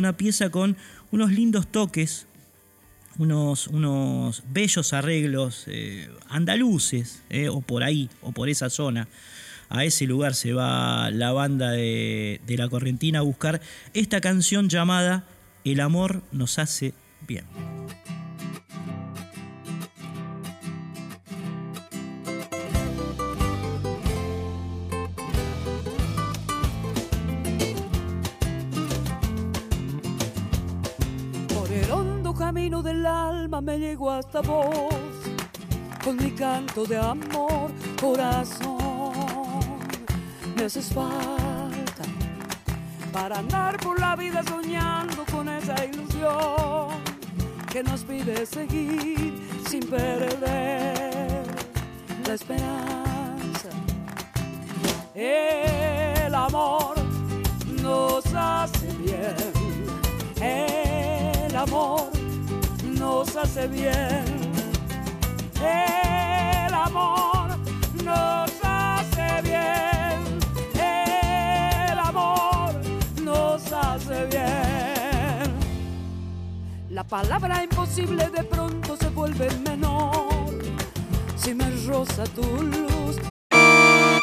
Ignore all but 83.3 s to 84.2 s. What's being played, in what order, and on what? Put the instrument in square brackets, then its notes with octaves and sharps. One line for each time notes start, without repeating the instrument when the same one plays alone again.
[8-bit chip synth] D#3 A#3 E4 [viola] D6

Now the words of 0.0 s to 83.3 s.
una pieza con unos lindos toques, unos, unos bellos arreglos eh, andaluces, eh, o por ahí, o por esa zona. A ese lugar se va la banda de, de la Correntina a buscar esta canción llamada El amor nos hace bien. Alma me llegó hasta vos, con mi canto de amor, corazón. Me haces falta para andar por la vida soñando con esa ilusión que nos pide seguir sin perder la esperanza. El amor nos hace bien. El amor nos hace bien. El amor nos hace bien. El amor nos hace bien. La palabra imposible de pronto se vuelve menor. Si me roza tu luz